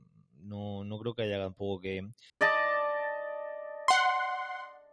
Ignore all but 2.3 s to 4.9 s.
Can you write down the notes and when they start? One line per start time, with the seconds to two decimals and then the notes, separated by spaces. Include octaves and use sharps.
2.41 D5 D#5 A5
3.88 F#5 C6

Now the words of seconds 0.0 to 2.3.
No, no creo que haya tampoco que,